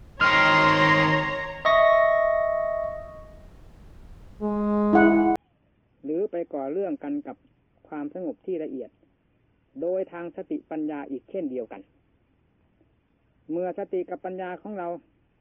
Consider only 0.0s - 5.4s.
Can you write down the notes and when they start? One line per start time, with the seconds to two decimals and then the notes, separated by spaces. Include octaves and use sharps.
0.21 D#3 C4 C#5 A#5 C6 F6
1.65 D#5 E5 C#6 A#6
4.42 G#3
4.93 E4 G#4 F#5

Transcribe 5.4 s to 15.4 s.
หรือไปก่อเรื่องกันกับความสงบที่ละเอียดโดยทางสติปัญญาอีกเช่นเดียวกันเมื่อสติกับปัญญาของเรา